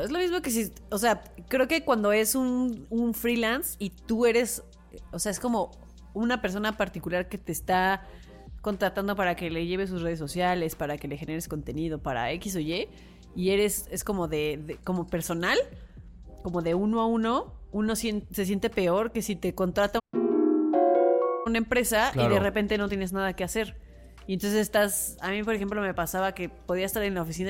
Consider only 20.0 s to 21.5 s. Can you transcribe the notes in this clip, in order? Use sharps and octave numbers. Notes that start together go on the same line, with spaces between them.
A#3 B3 F4 G4 G#4
D#4
F4 F#4 C#5 F5 F#5
B4
C#6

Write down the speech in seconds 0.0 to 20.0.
es lo mismo que si, o sea, creo que cuando es un, un freelance y tú eres, o sea, es como una persona particular que te está contratando para que le lleve sus redes sociales, para que le generes contenido, para X o Y, y eres, es como de, de- como personal, como de uno a uno, uno se siente peor que si te contrata